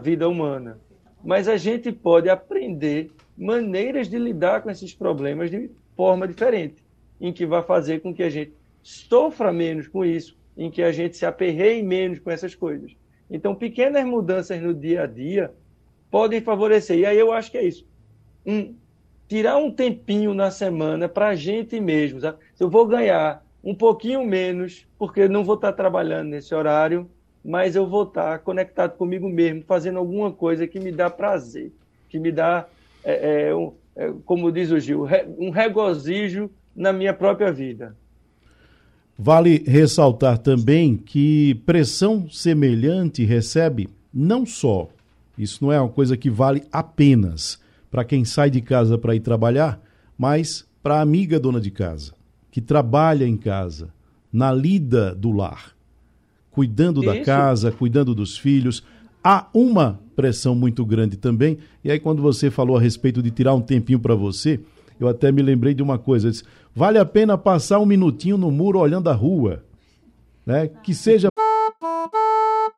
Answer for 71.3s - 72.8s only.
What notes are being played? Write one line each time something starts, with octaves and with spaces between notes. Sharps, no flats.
A4
E4
A4